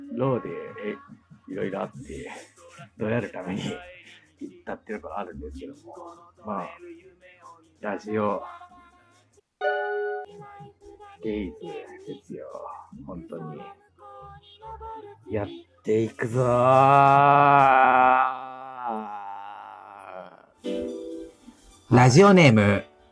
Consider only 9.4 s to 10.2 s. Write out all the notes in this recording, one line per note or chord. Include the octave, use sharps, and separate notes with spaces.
G#4 D5 F#5 F#6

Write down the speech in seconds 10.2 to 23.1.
デイズですよ。本当に。やっていくぞラジオネーム、